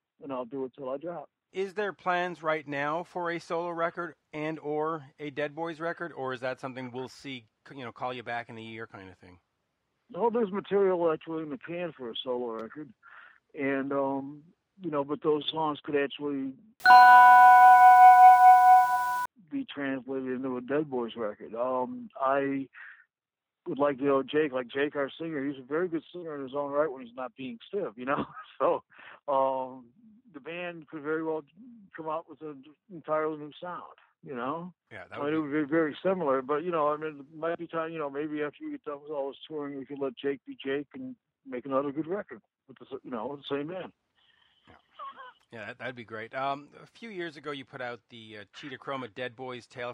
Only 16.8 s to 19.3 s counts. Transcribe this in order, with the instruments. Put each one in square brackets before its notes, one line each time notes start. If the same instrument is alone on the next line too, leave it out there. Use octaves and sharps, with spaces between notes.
[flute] F#5 [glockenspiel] B5 F#6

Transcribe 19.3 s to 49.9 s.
be translated into a Dead Boys record. Um, I would like to know Jake, like Jake, our singer. He's a very good singer in his own right when he's not being Stiv, you know. So um, the band could very well come out with an entirely new sound, you know. Yeah, that I mean, would it would be very similar, but you know, I mean, it might be time. You know, maybe after you get done with all this touring, we could let Jake be Jake and make another good record with the you know the same band. Yeah, that, that'd be great. Um, a few years ago, you put out the uh, Cheetah Chroma Dead Boys Tale